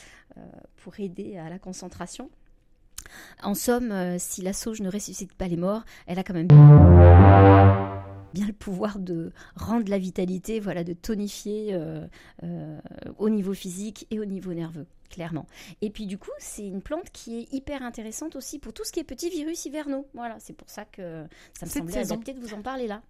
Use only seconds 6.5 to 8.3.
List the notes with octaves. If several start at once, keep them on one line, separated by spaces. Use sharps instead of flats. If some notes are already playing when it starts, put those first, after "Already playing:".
Already playing: D3
F2
G2